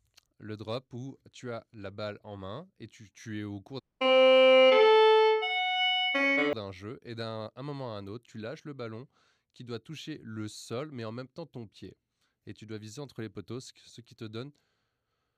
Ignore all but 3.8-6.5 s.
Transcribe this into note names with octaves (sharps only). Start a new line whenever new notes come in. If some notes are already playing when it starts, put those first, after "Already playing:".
C4
A4
F#5
C#4
D3